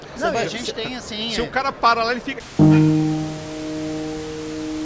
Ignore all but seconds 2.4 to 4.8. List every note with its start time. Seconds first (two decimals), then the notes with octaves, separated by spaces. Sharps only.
2.59 D#3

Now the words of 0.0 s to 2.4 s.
Não, vai- a gente tem assim. Se o cara para lá, ele fica.